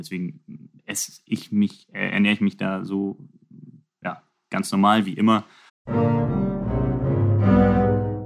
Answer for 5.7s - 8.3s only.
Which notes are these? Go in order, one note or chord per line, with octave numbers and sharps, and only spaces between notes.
A#2 D3 A#3
F1 G3
A#1 C3 F#3
G#1 F2 A#2 C#3
B1 F2 G3 B3 C4
G#2